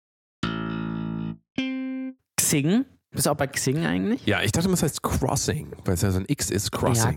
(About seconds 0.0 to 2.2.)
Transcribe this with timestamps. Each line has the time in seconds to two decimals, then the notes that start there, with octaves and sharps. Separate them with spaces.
0.43 A1
1.58 C4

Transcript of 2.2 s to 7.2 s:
Xing. Bist du auch bei Xing eigentlich? Ja, ich dachte, das heißt Crossing, weil es ja so ein X ist, Ja, Crossing.